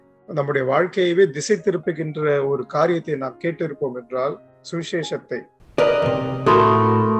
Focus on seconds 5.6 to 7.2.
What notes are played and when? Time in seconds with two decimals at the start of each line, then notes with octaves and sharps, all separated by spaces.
5.78 A#4 B4 D5 D#5
6.02 D#2 C3
6.46 A2 A3 F#4 A4 A#4 B5 C6 D#6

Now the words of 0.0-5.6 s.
நம்முடைய வாழ்க்கையவே திசை திருப்புகின்ற ஒரு காரியத்தை நாம் கேட்டிருப்போம் என்றால் சுவிசேஷத்தை